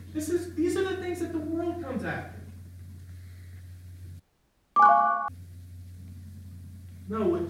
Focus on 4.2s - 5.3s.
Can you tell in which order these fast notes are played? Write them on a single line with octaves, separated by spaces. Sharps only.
D6 G#5 F#6 C#6 F5